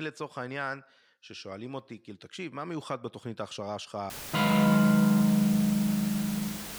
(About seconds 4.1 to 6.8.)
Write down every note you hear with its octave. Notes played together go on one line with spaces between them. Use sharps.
D#3 F#3 G#3 B4 F5 B5